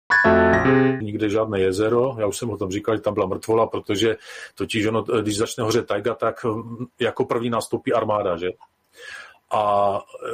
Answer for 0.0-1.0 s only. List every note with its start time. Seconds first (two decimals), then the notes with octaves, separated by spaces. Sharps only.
0.10 B5 C#6 F#6 G#6 A6
0.24 F2 A3 F#4 E5
0.52 A#1 A#6
0.65 C3 G#4